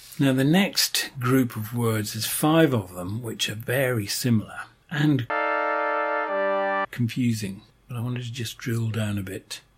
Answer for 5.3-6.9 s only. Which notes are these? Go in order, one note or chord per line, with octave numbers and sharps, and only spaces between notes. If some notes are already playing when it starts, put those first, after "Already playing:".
Already playing: D#4 A4 D5 F5
G3 D4 G4 D5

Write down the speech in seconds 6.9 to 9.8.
confusing, but I wanted to just drill down a bit